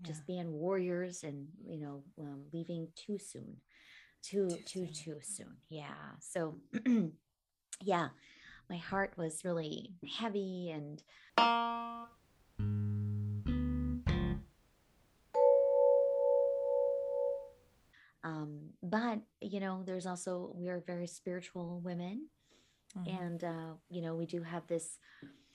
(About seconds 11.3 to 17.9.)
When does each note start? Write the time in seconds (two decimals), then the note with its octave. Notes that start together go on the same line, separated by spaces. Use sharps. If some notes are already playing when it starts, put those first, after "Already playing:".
11.38 A#3
12.59 G#2
13.46 D2 B3
14.06 F#1 C#2 A2 F3
15.34 B4 C#5 A5